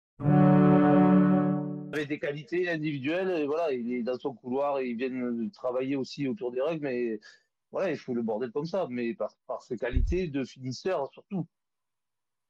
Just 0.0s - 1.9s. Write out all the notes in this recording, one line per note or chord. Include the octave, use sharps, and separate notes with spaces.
D3 F#3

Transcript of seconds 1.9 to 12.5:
avait des qualités individuelles, et voilà, il est dans son couloir, et il vient travailler aussi autour des règles, mais voilà, il faut le bordel comme ça, mais par, par ses qualités de finisseur surtout.